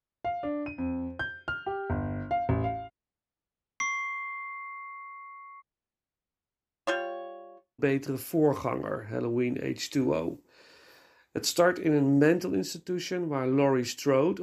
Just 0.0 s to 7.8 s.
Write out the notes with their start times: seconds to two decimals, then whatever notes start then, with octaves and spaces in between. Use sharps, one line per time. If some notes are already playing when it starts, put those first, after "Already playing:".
0.25 F5
0.43 D4
0.66 D#7
0.78 F2
1.19 G6
1.48 F6
1.66 G4
1.90 G1
2.31 F5
2.49 A1
2.64 F5
3.80 C#6 C7
6.87 G3 F4 C#5